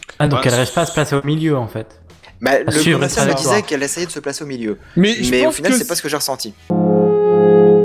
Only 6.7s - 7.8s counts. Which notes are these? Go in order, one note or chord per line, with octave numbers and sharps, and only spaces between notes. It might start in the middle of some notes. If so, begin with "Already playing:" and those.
Already playing: G#2 F3
G#4
G#2 F3